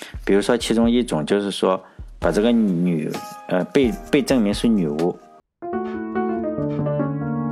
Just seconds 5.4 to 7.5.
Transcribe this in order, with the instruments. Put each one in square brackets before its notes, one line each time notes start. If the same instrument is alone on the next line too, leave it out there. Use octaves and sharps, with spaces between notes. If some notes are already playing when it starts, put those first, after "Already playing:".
[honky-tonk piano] F4
[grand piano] A3 [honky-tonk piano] F#4
[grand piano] E4
[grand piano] A3 [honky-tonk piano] F#4
[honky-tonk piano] F4
[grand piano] A3
[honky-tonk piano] D#4
[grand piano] D3 [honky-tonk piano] D4
[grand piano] D3
[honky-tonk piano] D4
[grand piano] D3 [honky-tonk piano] C#4
[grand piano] A#3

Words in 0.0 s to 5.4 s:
比如说其中一种就是说，把这个女呃被被证明是女巫